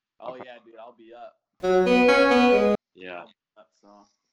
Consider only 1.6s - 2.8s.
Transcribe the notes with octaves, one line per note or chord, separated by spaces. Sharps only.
F#3
B3
C#4
B3
G#3